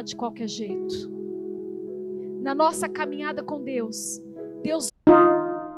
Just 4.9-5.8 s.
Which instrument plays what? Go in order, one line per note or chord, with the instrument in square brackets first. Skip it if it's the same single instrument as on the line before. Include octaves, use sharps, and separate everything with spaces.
[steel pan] D#4 F4